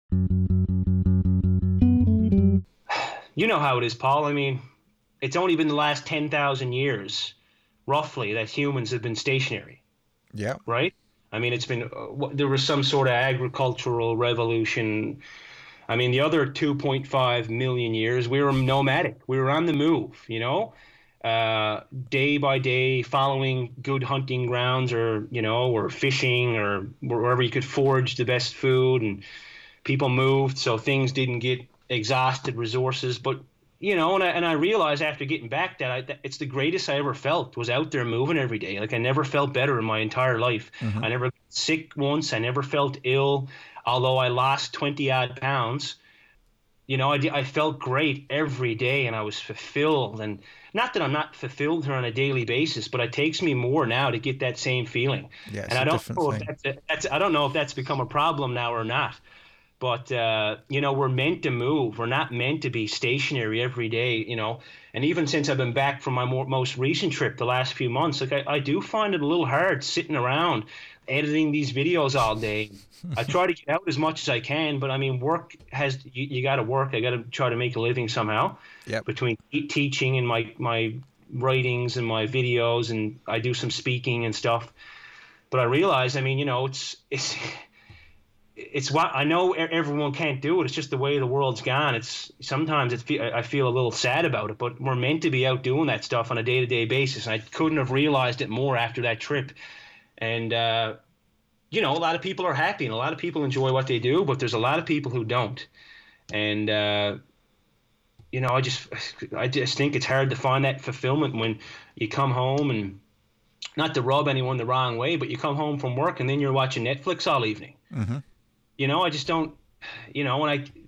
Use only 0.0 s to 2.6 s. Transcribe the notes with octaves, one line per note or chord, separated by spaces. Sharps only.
F#2
F#2
F#2
F#2
F#2
F#2
F#2
F#2
F#2
F#2 B3
F#2
A3
F#2
G3
F#2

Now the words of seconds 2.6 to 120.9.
you know how it is, Paul. I mean, it's only been the last 10,000 years, roughly, that humans have been stationary. Yeah. Right? I mean, it's been, uh, there was some sort of agricultural revolution. I mean, the other 2.5 million years, we were nomadic. We were on the move, you know? Uh, day by day, following good hunting grounds, or you know, or fishing, or wherever you could forage the best food, and people moved, so things didn't get exhausted resources. But you know, and I, and I realized after getting back that, I, that it's the greatest I ever felt was out there moving every day. Like I never felt better in my entire life. Mm-hmm. I never got sick once. I never felt ill, although I lost 20 odd pounds. You know, I, I felt great every day and I was fulfilled. And not that I'm not fulfilled here on a daily basis, but it takes me more now to get that same feeling. Yeah, and I don't know if that's, a, that's I don't know if that's become a problem now or not but uh, you know we're meant to move. We're not meant to be stationary every day you know. And even since i've been back from my more, most recent trip the last few months like I, I do find it a little hard sitting around editing these videos all day. I try to get out as much as i can but i mean work has you, you got to work. I got to try to make a living somehow yep. between teaching and my my writings and my videos and i do some speaking and stuff. But i realize i mean you know it's it's it's what I know everyone can't do it. It's just the way the world's gone. It's sometimes it's I feel a little sad about it, but we're meant to be out doing that stuff on a day to day basis. And I couldn't have realized it more after that trip. And uh, you know, a lot of people are happy and a lot of people enjoy what they do, but there's a lot of people who don't. And uh, you know, I just I just think it's hard to find that fulfillment when you come home and not to rub anyone the wrong way, but you come home from work and then you're watching Netflix all evening. Mm-hmm. You know, I just don't. You know, when I